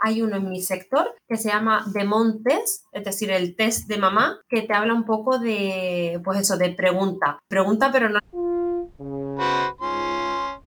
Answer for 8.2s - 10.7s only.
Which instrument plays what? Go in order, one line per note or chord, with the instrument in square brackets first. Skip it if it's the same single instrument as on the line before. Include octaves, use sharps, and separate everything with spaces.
[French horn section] F4
C#3
[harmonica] F#4 B4 C5
[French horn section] G#2 F4 [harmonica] C#4 C6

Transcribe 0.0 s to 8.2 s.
hay uno en mi sector que se llama The Montes, es decir, el test de mamá, que te habla un poco de, pues eso, de pregunta. Pregunta, pero no